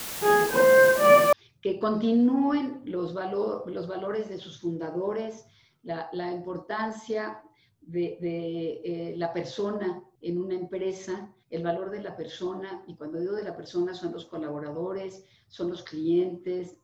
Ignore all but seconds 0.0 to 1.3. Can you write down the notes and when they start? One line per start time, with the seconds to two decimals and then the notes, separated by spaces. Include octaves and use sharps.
0.23 G#4
0.53 C5
0.99 D5